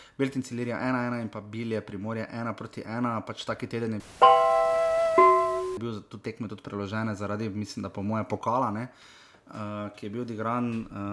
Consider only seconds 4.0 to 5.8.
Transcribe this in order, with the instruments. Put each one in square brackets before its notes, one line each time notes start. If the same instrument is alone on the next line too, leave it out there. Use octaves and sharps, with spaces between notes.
[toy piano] B4 G5 C6 [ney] E5
[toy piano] F#4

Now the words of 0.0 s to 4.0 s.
Beltin Cilirija ena, ena in pa Bilje Primorje ena proti ena, pač taki teden je